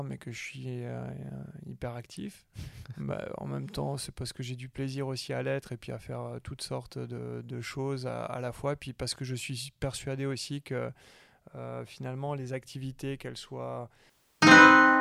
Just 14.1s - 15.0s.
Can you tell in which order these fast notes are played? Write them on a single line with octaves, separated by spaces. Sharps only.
D#4 C4 B4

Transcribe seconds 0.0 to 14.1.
mais que je suis euh, hyper actif. bah, en même temps, c'est parce que j'ai du plaisir aussi à l'être et puis à faire euh, toutes sortes de, choses à, la fois. Puis parce que je suis persuadé aussi que euh, finalement, les activités, qu'elles soient